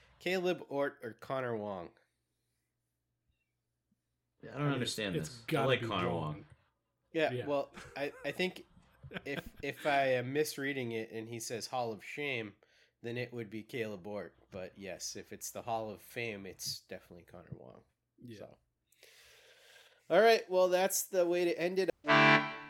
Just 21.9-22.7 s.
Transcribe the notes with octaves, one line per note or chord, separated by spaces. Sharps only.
D3 A3 E4 G4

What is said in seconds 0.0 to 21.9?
Kaleb Ort or Connor Wong? Yeah, I don't understand it's this. I like be Connor Wong. Wong. Yeah, Yeah. well, I, I think if if I am misreading it and he says Hall of Shame, then it would be Kaleb Ort. But yes, if it's the Hall of Fame, it's definitely Connor Wong. Yeah. So. All right, well, that's the way to end it.